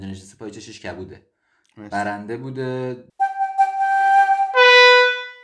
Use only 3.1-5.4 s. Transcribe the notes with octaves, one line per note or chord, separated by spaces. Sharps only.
G5
G5
G5
G5
B4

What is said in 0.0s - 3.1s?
نشسته پای چشش کبوده. برنده بوده